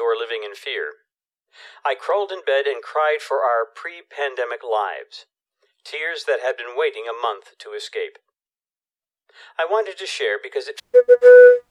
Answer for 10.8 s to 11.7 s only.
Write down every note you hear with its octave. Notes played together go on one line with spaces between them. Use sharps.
B4
B4
B4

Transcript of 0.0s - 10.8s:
are living in fear. I crawled in bed and cried for our pre pandemic lives, tears that had been waiting a month to escape. I wanted to share because it